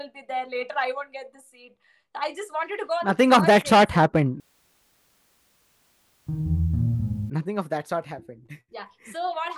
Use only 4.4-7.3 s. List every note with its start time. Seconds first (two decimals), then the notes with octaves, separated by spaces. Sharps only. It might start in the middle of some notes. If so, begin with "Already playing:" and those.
6.28 D#3
6.45 E2
6.73 A#2
6.99 G#2